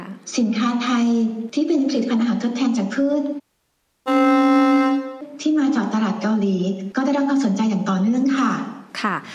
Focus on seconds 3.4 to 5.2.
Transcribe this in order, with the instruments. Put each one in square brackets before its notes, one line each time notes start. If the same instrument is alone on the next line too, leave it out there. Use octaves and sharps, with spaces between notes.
[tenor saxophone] C4 [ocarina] C#4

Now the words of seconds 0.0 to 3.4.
สินค้าไทยที่เป็นผลิตภัณฑ์อาหารทดแทนจากพืช